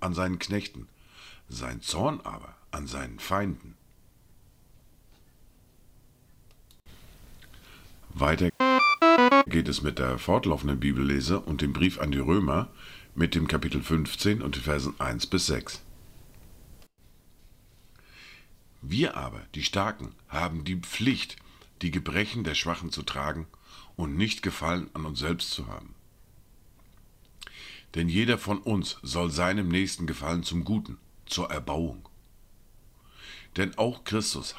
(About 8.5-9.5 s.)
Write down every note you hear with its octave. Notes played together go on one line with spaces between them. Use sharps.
C4
D6
E4
B3
C#4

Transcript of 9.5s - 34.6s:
geht es mit der fortlaufenden Bibellese und dem Brief an die Römer mit dem Kapitel 15 und den Versen 1 bis 6. Wir aber, die Starken, haben die Pflicht, die Gebrechen der Schwachen zu tragen und nicht Gefallen an uns selbst zu haben. Denn jeder von uns soll seinem Nächsten gefallen zum Guten, zur Erbauung. Denn auch Christus